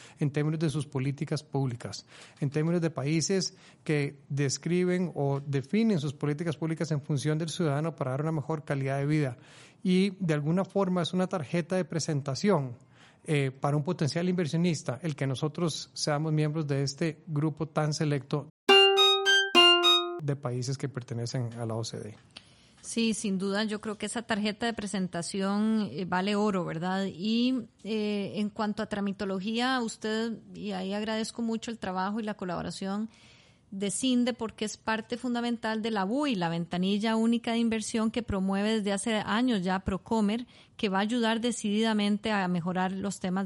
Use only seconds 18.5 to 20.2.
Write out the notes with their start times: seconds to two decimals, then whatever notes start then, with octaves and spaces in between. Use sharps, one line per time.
18.69 G4 F6
18.97 D#6
19.26 G6
19.55 F4 F6
19.83 D#6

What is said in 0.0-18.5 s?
en términos de sus políticas públicas públicas, en términos de países que describen o definen sus políticas públicas en función del ciudadano para dar una mejor calidad de vida. Y de alguna forma es una tarjeta de presentación eh, para un potencial inversionista el que nosotros seamos miembros de este grupo tan selecto